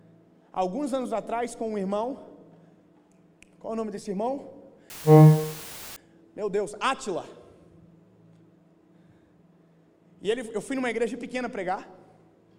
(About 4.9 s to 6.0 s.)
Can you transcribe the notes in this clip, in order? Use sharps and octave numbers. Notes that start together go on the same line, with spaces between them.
D#3